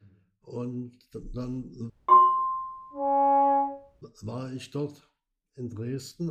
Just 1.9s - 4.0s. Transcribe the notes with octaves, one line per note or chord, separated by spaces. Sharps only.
C6
C#4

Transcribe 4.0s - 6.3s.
war ich dort in Dresden.